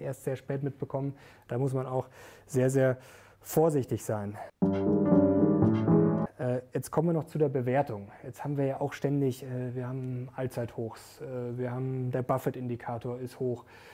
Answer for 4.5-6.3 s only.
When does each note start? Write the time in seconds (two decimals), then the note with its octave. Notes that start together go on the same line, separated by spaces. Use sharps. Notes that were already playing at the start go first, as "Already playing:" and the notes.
4.62 G2
4.86 D#3 G#3
5.05 D4
5.12 G2 C#4
5.37 D#3 G#3
5.62 A2
5.88 E3 G#3